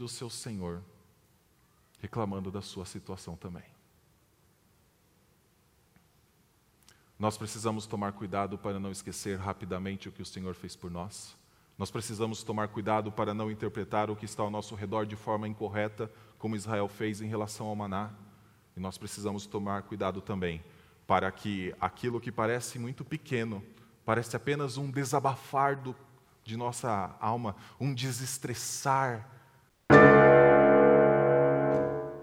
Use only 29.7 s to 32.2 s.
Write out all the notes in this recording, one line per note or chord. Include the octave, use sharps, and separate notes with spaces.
C#2 D3 D6 A6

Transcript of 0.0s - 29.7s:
do seu Senhor, reclamando da sua situação também. Nós precisamos tomar cuidado para não esquecer rapidamente o que o Senhor fez por nós. Nós precisamos tomar cuidado para não interpretar o que está ao nosso redor de forma incorreta, como Israel fez em relação ao maná. E nós precisamos tomar cuidado também para que aquilo que parece muito pequeno, parece apenas um desabafar do, de nossa alma, um desestressar,